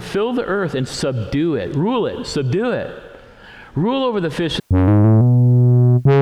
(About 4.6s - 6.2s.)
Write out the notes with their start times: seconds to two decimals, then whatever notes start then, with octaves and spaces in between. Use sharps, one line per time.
4.71 F#2
4.88 G#2
5.04 A2
5.21 B2
6.05 C#3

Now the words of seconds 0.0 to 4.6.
Fill the earth and subdue it. Rule it. Subdue it. Rule over the fish